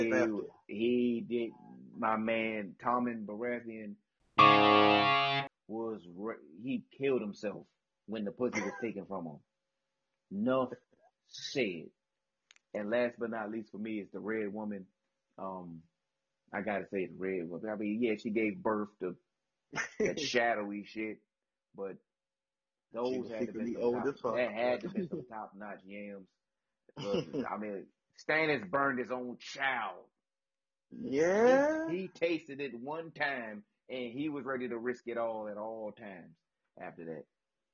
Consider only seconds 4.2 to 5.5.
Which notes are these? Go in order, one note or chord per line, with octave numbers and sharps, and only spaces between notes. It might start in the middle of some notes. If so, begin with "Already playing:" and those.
G#2 C#3 C#6 D6